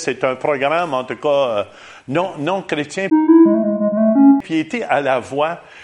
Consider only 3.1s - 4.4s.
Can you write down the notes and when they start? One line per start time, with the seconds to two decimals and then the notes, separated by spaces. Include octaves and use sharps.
3.11 D#4
3.28 E4
3.45 G#3
3.54 A3
3.63 G#3
3.80 G#3
3.92 G#3
3.97 A3
4.15 C#4